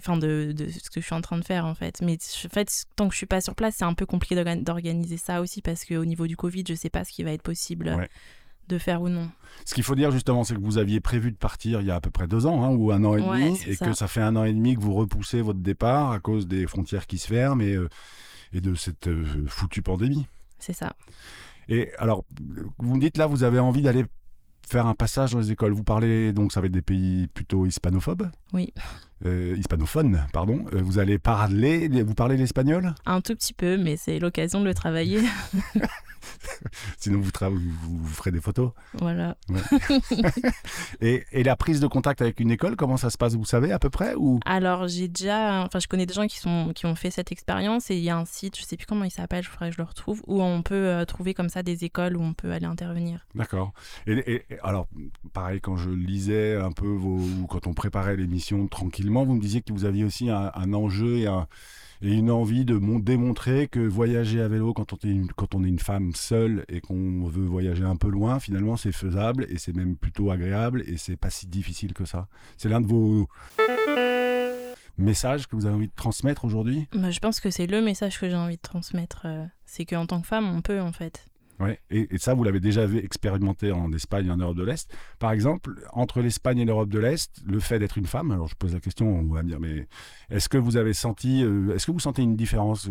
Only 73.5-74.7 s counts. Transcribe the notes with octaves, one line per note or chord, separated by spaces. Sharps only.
A4
B3
A4
D4
B3